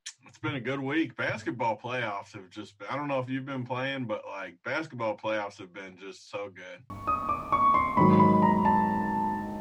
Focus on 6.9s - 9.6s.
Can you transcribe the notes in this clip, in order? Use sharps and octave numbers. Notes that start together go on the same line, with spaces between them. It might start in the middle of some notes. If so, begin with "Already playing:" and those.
Already playing: G2 C#6
D#6
D6
C#6
C6
G#2 D#3 F#3 B5
B5
A#5
A5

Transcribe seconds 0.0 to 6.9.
it's been a good week. Basketball playoffs have just been, I don't know if you've been playing, but like basketball playoffs have been just so good.